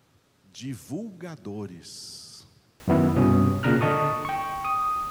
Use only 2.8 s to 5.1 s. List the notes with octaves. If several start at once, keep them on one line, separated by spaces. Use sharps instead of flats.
F#2 D#3 B3 E4
C2 G2 B2 C#4 D#6
A#2 C#3 D4 A#5 F6 F#6
D3 D#5 A5 C#6 D#6
G5 C#6
D#6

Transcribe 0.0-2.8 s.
divulgadores,